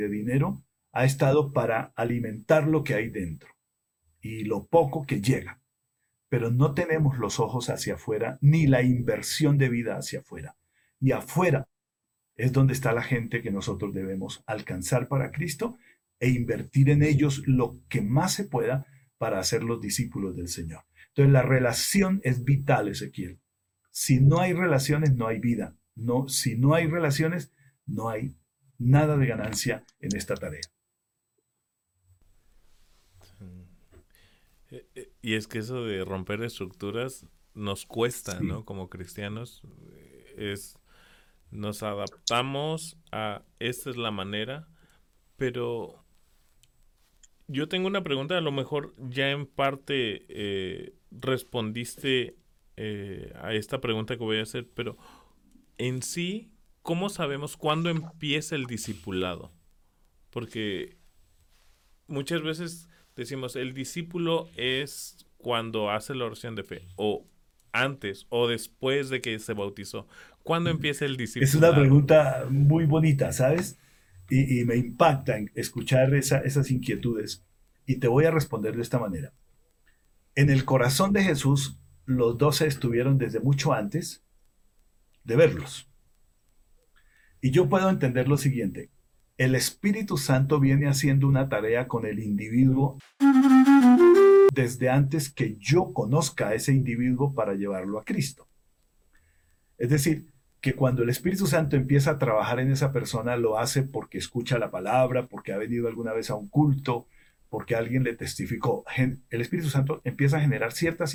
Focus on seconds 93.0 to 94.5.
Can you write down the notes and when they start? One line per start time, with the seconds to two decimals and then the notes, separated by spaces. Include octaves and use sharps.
93.21 C#4
93.34 C4
93.43 C#4
93.49 C4
93.65 C#4
93.82 B3
93.98 F4
94.15 G4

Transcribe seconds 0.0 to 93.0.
de dinero ha estado para alimentar lo que hay dentro y lo poco que llega. Pero no tenemos los ojos hacia afuera ni la inversión de vida hacia afuera. Y afuera es donde está la gente que nosotros debemos alcanzar para Cristo e invertir en ellos lo que más se pueda para hacer los discípulos del Señor. Entonces la relación es vital, Ezequiel. Si no hay relaciones, no hay vida. No, si no hay relaciones, no hay nada de ganancia en esta tarea. Eh, eh, y es que eso de romper estructuras nos cuesta, ¿no? Como cristianos, eh, es nos adaptamos a esta es la manera, pero yo tengo una pregunta, a lo mejor ya en parte respondiste a esta pregunta que voy a hacer, pero en sí, ¿cómo sabemos cuándo empieza el discipulado? Porque muchas veces decimos, el discípulo es cuando hace la oración de fe, o antes o después de que se bautizó. ¿Cuándo empieza el discípulo? Es una pregunta muy bonita, ¿sabes? Y, me impacta escuchar esas inquietudes. Y te voy a responder de esta manera. En el corazón de Jesús, los doce estuvieron desde mucho antes de verlos. Y yo puedo entender lo siguiente el Espíritu Santo viene haciendo una tarea con el individuo